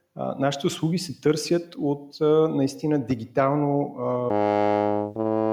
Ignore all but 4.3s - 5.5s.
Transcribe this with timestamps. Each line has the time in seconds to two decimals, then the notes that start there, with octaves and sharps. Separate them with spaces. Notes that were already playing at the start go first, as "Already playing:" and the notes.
Already playing: G#2
5.16 A2